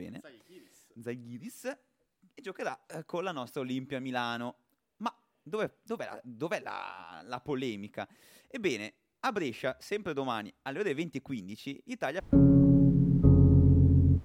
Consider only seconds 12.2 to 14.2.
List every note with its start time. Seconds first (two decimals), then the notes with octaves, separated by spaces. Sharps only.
12.33 F1 F2 C#3 C#4
13.24 F1 F2 C#3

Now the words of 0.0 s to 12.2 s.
bene, Zalgiris, e giocherà eh, con la nostra Olimpia Milano. Ma dov'è, dov'è la, dov'è la- la polemica? Ebbene, a Brescia, sempre domani, alle ore 20.15, l'Italia